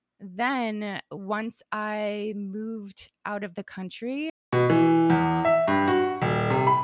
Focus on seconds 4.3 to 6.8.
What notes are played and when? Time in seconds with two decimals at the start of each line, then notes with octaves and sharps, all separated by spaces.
4.53 B2
4.70 E3
5.10 E2
5.45 E5
5.68 G2
5.88 F#4
6.22 D#1
6.50 C3
6.67 B5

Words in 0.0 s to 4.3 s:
then once I moved out of the country